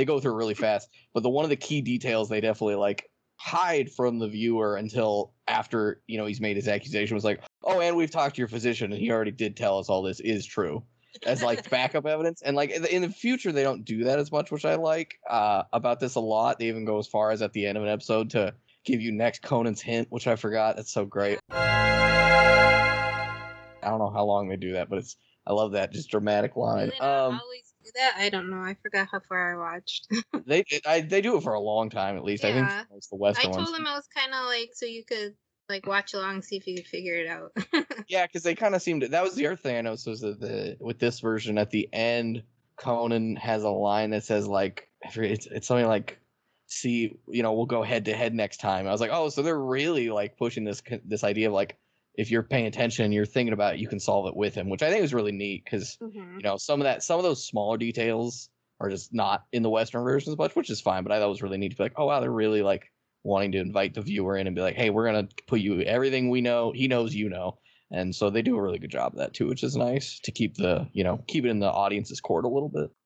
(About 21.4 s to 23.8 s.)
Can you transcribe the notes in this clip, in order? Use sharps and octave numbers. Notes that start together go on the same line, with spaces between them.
A1 C5 E5 G#5 F6 C7